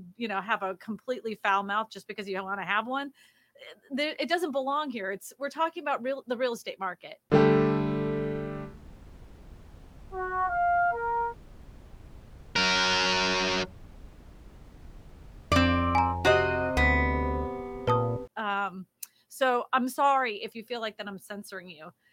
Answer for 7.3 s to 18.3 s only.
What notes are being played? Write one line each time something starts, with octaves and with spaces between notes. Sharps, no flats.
D3 G3 A3 G4
F#4
F5
A#4
F#3 A#4
F2 C4 D5
G#5 A#5
C3 C4 F#4 D#5
D2 B3
A#2 B4 A5 D#6